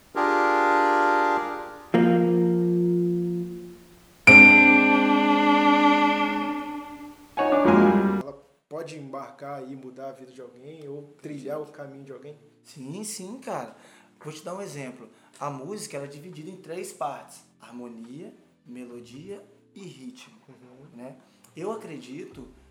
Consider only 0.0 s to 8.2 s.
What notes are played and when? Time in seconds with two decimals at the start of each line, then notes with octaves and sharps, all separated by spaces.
0.16 D4 F4 G4 G#4 A#4
1.94 F3 A#3
4.27 G#3 C4 D4 D7
7.37 D#4 C#5 F#5 G#5
7.52 D4 D6
7.64 F2 F#3 G#3 A#3 G#5 C6
7.86 G3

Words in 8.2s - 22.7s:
Ela pode embarcar e mudar a vida de alguém ou trilhar o caminho de alguém? Sim, sim, cara. Vou te dar um exemplo. A música ela é dividida em três partes: harmonia, melodia e ritmo, né? Eu acredito